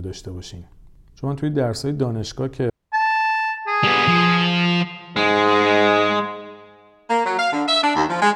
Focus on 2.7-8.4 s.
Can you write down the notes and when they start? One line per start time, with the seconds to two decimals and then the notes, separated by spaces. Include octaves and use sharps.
2.93 A5
3.67 G#4
3.83 G3 B3
4.08 F3
5.17 G#2 G#3
7.09 A#3
7.24 F#3
7.38 F5
7.51 D3
7.67 E5
7.82 D4
7.95 D#2
8.09 F3
8.21 G#3